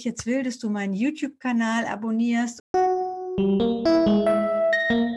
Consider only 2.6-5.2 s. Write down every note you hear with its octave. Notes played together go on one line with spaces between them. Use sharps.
F#4
G3
A#3
E4
G#3
E5
A#6
A#3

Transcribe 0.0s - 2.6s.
jetzt will, dass du meinen YouTube-Kanal abonnierst